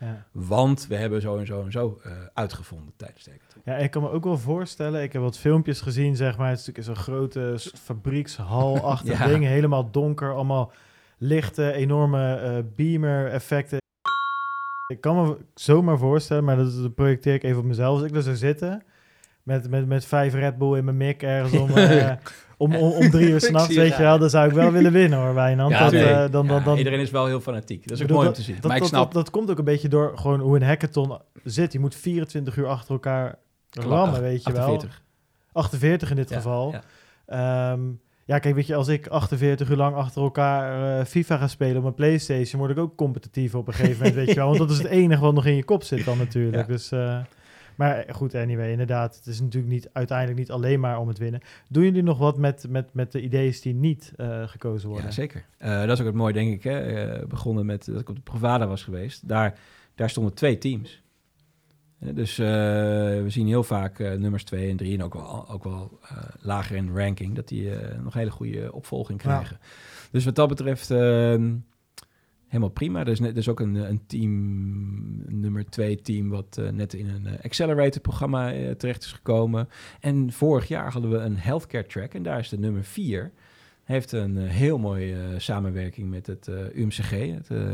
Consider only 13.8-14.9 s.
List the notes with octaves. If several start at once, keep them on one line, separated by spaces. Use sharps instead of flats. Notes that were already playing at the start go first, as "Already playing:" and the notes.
C#6 F6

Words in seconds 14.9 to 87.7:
Ik kan me zomaar voorstellen, maar dat, projecteer ik even op mezelf. Als ik er zou zitten, met, met, met vijf Red Bull in mijn mik ergens om, eh, om, om, om drie uur s'nachts, weet je wel, dan zou ik wel willen winnen hoor, Wijnand. Ja, dat, eh, dan, dan, Ja, dan, iedereen is wel heel fanatiek. Dat is Ik ook bedoel, mooi om te zien. Dat, Maar ik snap- dat, dat komt ook een beetje door gewoon hoe een hackathon zit. Je moet 24 uur achter elkaar rammen, weet je wel. 48. 48 in dit Ja, geval. ja. Ehm, ja, kijk, weet je, als ik 48 uur lang achter elkaar eh, FIFA ga spelen op mijn PlayStation, word ik ook competitief op een gegeven moment, weet je wel. Want dat is het enige wat nog in je kop zit dan natuurlijk. Ja. Dus, eh, maar goed, anyway, inderdaad, het is natuurlijk niet, uiteindelijk niet alleen maar om het winnen. Doen jullie nog wat met, met, met de ideeën die niet eh, gekozen worden? Ja, zeker. Dat is ook het mooie, denk ik. Hè? Begonnen met dat ik op de Provada was geweest. Daar, daar stonden twee teams. Eh, dus eh, we zien heel vaak eh, nummers 2 en 3 en ook wel, ook wel lager in ranking, dat die nog hele goede opvolging Ja. krijgen. Dus wat dat betreft ehm, helemaal prima. Er is, net, er is ook een, een team, een nummer 2 team, wat net in een accelerator programma terecht is gekomen. En vorig jaar hadden we een healthcare track en daar is de nummer 4 heeft een eh, heel mooie eh, samenwerking met het eh, UMCG, het